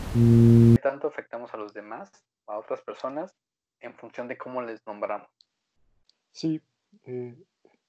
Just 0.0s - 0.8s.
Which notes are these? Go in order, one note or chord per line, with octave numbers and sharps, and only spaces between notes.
A#2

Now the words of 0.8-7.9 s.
tanto afectamos a los demás, a otras personas, en función de cómo les nombramos. Sí, eh,